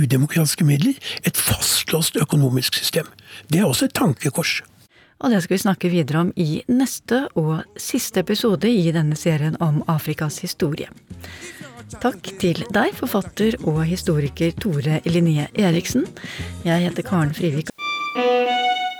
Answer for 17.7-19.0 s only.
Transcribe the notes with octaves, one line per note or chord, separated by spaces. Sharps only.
D6
B3
F#5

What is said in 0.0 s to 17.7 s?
udemokratiske midler et fastlåst økonomisk system. Det er også et tankekors. Og det skal vi snakke videre om i neste og siste episode i denne serien om Afrikas historie. Takk til deg, forfatter og historiker Tore Linné Eriksen. Jeg heter Karen Frivik,